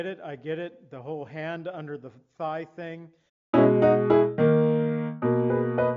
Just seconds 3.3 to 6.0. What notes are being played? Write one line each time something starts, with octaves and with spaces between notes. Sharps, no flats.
B2 G#3 C#4 E4
D#4 F#4
E4 G#4
D#3 A#3
B2 A#3
G#4 B4
B4 D#5